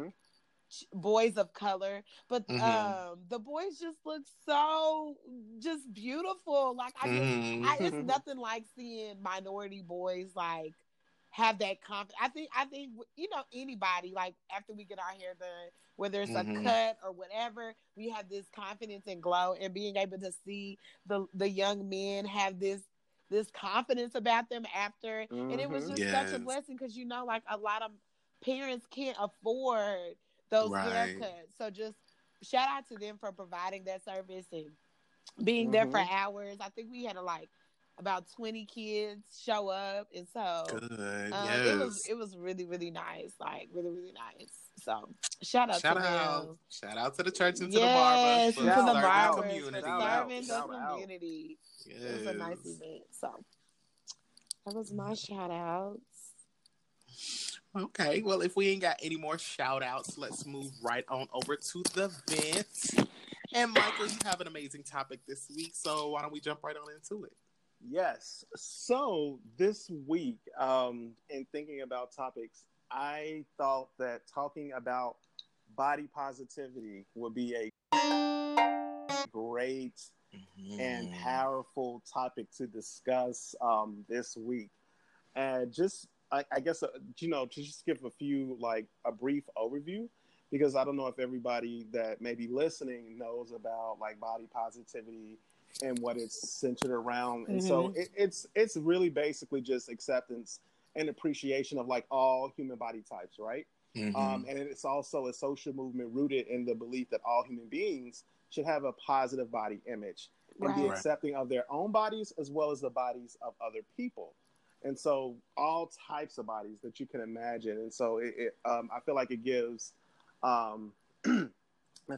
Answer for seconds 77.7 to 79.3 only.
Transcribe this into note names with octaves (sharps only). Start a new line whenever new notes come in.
C#4 D4 A#5
G5
F5 G5 A#5
C#4